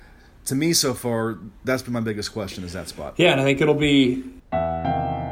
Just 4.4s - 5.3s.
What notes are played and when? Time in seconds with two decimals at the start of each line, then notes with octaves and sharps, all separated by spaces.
4.52 E2 E5 F#5
4.84 C3 D#3 F5 G5